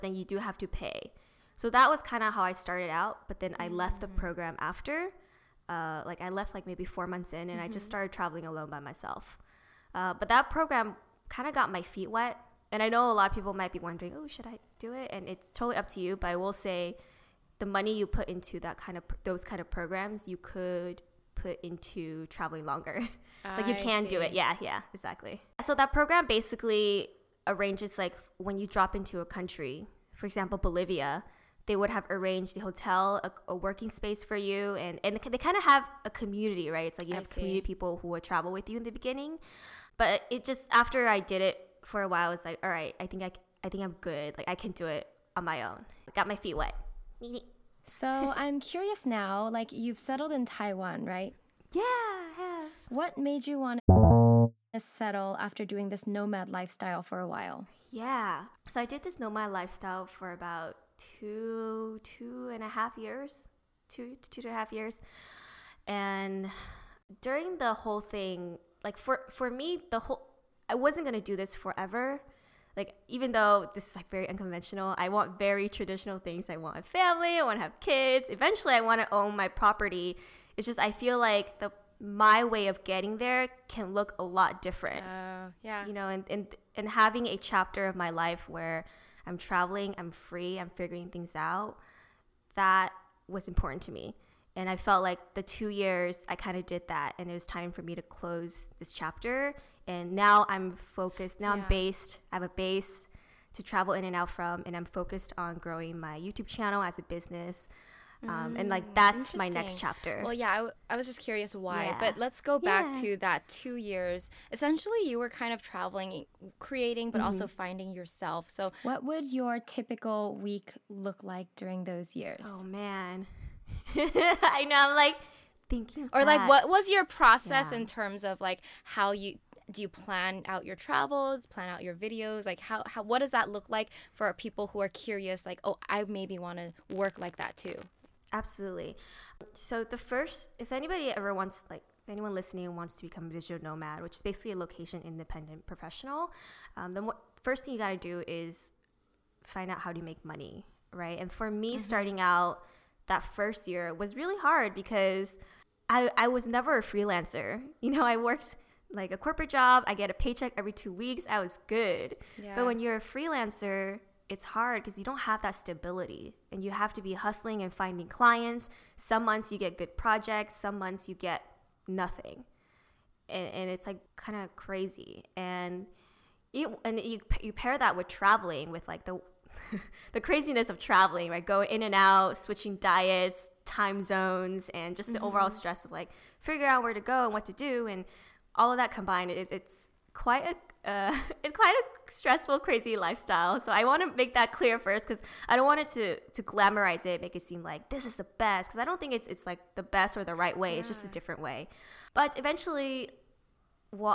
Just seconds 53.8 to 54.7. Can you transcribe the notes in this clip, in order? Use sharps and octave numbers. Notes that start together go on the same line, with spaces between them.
F#2
A2
E2
A#2